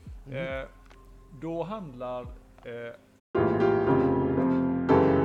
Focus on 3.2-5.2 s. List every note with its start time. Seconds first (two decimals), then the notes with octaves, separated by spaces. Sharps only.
3.35 A#1 A2 E3 G#3 F4 G4
3.60 F4 G4
3.87 F1 F2 C#3 F4 G4
4.37 F2 C3 F3
4.89 G1 F#2 C#3 E3 G#3 G4 A4